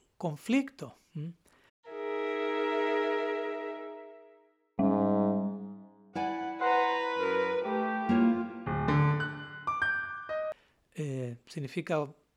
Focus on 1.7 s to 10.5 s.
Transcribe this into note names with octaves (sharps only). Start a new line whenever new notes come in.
D#4 G#4 A#4 E5
G#2 G3
E4 D5 F#5 G#5
B4 C5 F#5 A#5
F#2 A#4
A3 G4
A#3 E4 F4 C#5
D1
D3
F#6
D6
G6
D#5